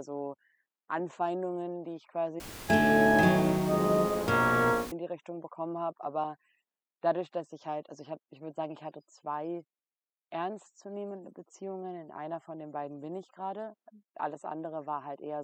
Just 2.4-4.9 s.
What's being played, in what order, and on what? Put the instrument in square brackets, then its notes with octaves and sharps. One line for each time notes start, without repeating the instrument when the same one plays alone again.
[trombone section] B1 A2 [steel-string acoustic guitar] D3 A3 [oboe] G#5
[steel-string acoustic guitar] D#3 F#3
[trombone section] A1 F2 G#3 [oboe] D#5
[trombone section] A#1 A#3 A#4 [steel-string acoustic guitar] B2 [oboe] C#4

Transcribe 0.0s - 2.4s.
so Anfeindungen, die ich quasi